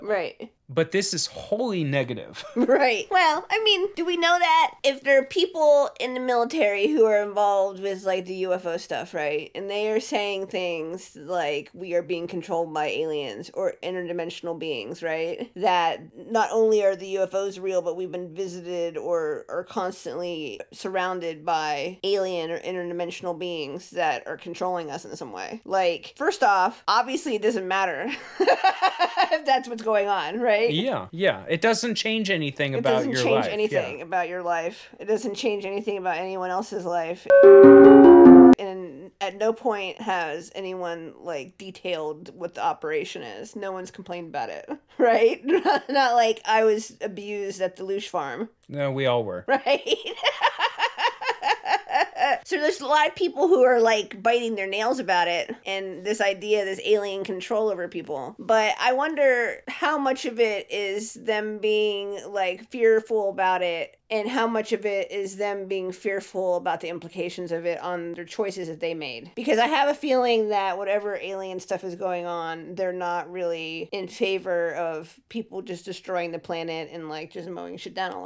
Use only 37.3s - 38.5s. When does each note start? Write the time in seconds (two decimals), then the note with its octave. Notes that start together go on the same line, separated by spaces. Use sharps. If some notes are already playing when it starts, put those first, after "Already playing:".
Already playing: C#5
37.43 G4
37.63 C#4
37.84 G#4
38.04 F4
38.25 C4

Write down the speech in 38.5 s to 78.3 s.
And at no point has anyone like detailed what the operation is. No one's complained about it, right? Not like I was abused at the Loosh farm, No, we all were. right? So there's a lot of people who are like biting their nails about it and this idea, this alien control over people. But I wonder how much of it is them being like fearful about it and how much of it is them being fearful about the implications of it on their choices that they made. Because I have a feeling that whatever alien stuff is going on, they're not really in favor of people just destroying the planet and like just mowing shit down all